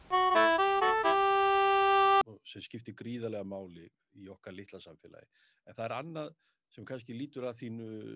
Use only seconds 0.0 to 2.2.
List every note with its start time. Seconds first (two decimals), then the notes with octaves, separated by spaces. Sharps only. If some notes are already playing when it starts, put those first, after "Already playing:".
0.12 F#4
0.30 F#4
0.35 A3 E4
0.58 G4
0.81 F#4 A4
1.04 E4 G4